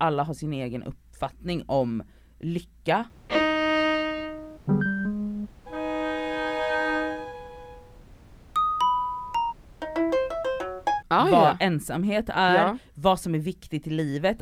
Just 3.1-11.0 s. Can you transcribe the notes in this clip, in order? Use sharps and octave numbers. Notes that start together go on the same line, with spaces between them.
D#4
D3 F#3 G3 B3 G#4
G3 G6
G#3
D#4 B4 G#5
D#6
B5
A#5
D#4
E4
C5
E5
C5
F#3
G#5